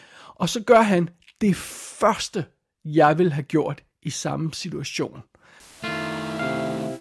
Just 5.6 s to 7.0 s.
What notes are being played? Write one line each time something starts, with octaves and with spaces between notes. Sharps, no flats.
D#3 A3 E4 F4
C3 F5